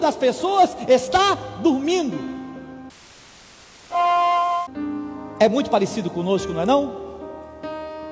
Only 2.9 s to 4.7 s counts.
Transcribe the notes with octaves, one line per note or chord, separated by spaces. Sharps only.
F5 C6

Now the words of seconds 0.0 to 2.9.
das pessoas, está dormindo.